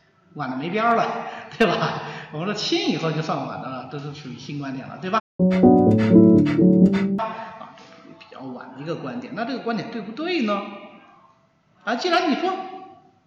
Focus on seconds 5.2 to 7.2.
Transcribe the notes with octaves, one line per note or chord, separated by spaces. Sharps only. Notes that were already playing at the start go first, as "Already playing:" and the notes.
F#3
B3 D4 F#4
A2
F#3 A3 E4
D3
F#3 A3 E4
G3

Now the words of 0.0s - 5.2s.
晚的没边儿了，对吧？我们说清以后就算晚的了，这是属于新观点了，对吧？